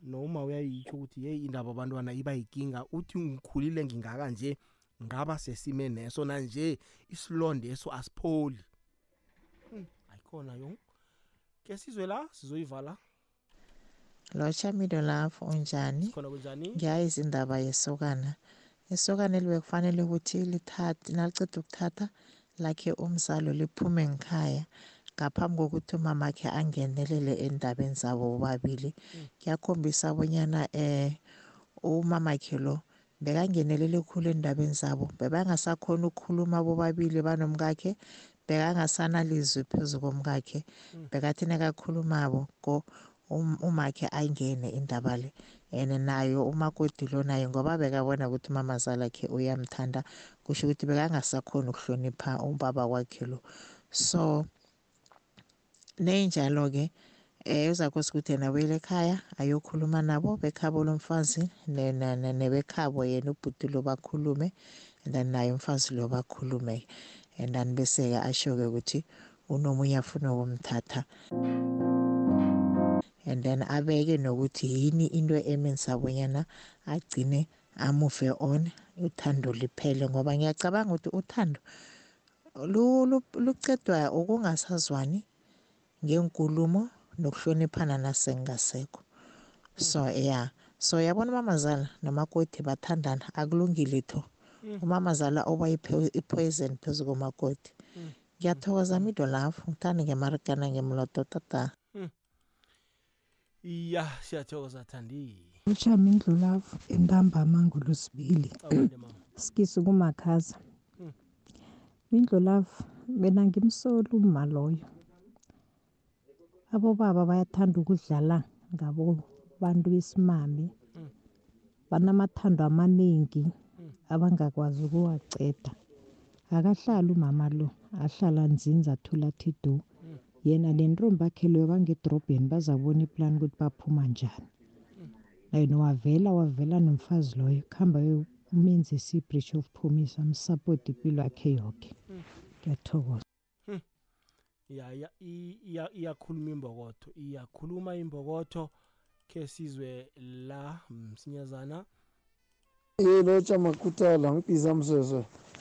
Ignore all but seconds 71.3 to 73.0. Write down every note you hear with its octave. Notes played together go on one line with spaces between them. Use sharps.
A#2 F3 C4
A#2 F3 C4
G2 F3 C4 D#4
F3 C4 D#4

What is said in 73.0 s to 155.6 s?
And then abeke nokuthi yini into emenza bonyana agcine amuve on uthando liphele ngoba ngiyacabanga ukuthi uthando lu- lu- lucedwa ukungasazwani ngenkulumo nokuhloniphana nasengasekho so yeah. So yabona umamazala nomakoti bathandana akulungile tho. Umamazala oba ipoison phezu komakoti. Ngiyathokoza mido lapho ngithanda ngemarikana ngemloto tata. Iya siyathokoza thandi. Uchami Ndlulavu entambama ngolosibili. sikise kumakhaza. Indlulavu mina ngimsoli uma loyo. Abobaba bayathanda ukudlala ngabo bantu besimame. Banamathando amaningi abangakwazi ukuwaceda. Akahlali umama lo, ahlala nzinza athula athi du. Yena nentombi yakhe leyo bangedorobheni bazabona iplani ukuthi baphuma njani. And wavela wavela nomfazi loyo kuhamba umenzisa i-breach of promise amsupport impilo yakhe yonke. Ngiyathokoza. Ya ya i- iya- iyakhuluma imbokotho. Iyakhuluma imbokotho ke sizwe la msinyazana. Yelotsha makuthala ngibhiza msese